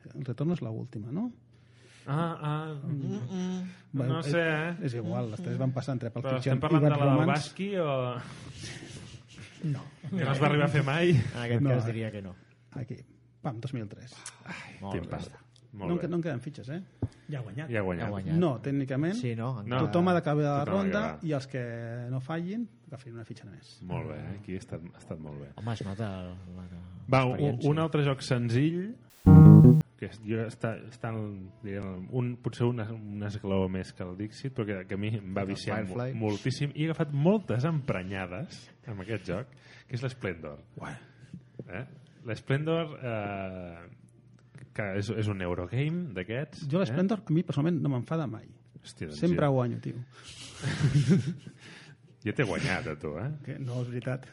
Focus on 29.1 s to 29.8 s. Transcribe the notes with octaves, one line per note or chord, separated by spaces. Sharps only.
F#2 D#3
G#2
B2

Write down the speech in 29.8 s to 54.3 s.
que jo està, està en, diguem, un, potser un, un esglaó més que el Dixit però que, que a mi em va viciar moltíssim i he agafat moltes emprenyades amb aquest joc que és l'Splendor eh? l'Splendor eh, que és, és un Eurogame d'aquests Jo l'Splendor, a mi personalment, no m'enfada mai. eh? Hòstia, doncs Sempre jo, guanyo, tio. jo t'he guanyat a tu eh? Que no, és veritat.